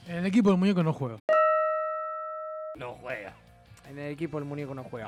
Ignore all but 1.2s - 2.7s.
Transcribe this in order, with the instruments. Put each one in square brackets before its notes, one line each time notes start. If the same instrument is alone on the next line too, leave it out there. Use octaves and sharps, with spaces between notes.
[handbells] D#5 E6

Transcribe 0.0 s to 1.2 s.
En el equipo del muñeco no juego.